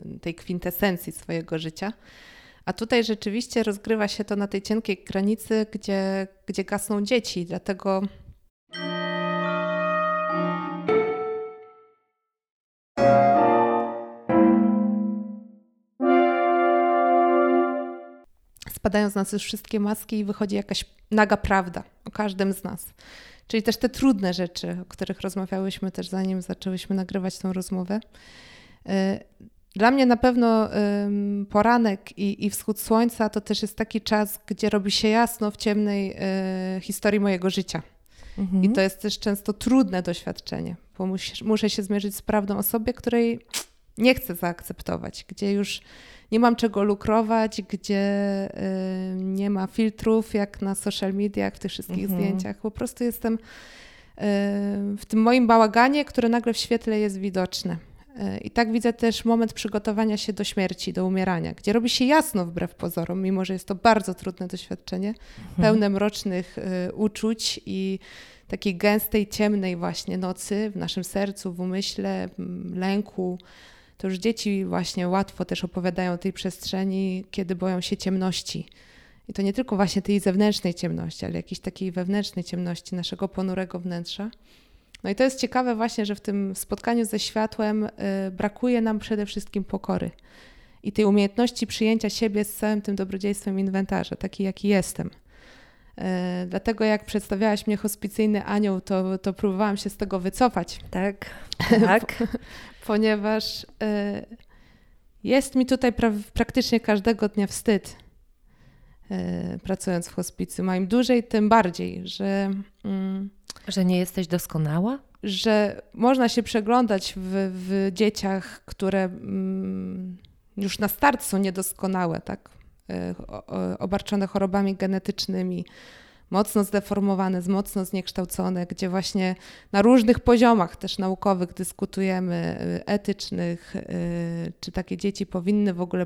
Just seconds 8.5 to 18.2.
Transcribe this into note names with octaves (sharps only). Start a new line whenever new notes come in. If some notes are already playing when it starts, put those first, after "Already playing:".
F3 D4 D#5 G6 B6 G7
C#6 D#6 F6
F3 D4 D#4 G#5
A4 F#5
B2 G#3 C#4 F5
A#2 D#4 D5 A5
G#3 A#3 E4 C5 F5 G5
C4 F4 D5 F5